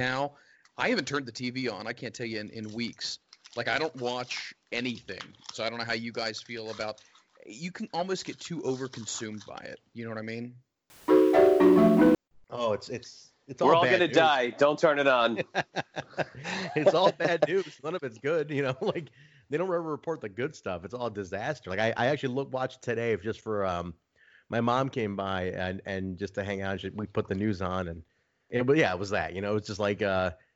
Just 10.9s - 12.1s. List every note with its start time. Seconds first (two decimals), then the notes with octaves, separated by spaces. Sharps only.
11.08 D#4 F#4 A4 C5
11.33 F#4 G4 C5 D5 E5 F#5
11.60 F#3 D4 F4 F#4
11.76 F3 A3 E5
11.97 B3 D#4 E4 B4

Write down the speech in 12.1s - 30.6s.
Oh, it's it's it's We're all gonna news. die. Don't turn it on. it's all bad news. None of it's good. You know, like they don't ever report the good stuff. It's all disaster. Like I, I actually look watched today just for um, my mom came by and and just to hang out. She, we put the news on and and but yeah, it was that. You know, it's just like uh,